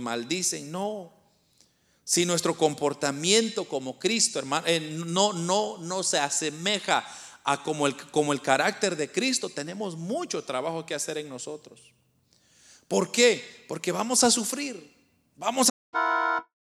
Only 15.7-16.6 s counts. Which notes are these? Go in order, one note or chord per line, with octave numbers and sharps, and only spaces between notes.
E4 F4 A#4 F#5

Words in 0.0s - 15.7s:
maldicen, no. Si nuestro comportamiento como Cristo, hermano, eh, no, no, no se asemeja a como el, como el carácter de Cristo, tenemos mucho trabajo que hacer en nosotros. ¿Por qué? Porque vamos a sufrir. Vamos